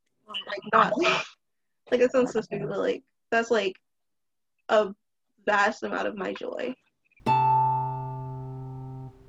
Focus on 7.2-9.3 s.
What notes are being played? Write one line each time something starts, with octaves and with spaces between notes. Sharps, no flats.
C3 A5